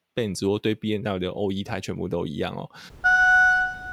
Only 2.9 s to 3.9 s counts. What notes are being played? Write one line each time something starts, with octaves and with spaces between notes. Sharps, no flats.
F#5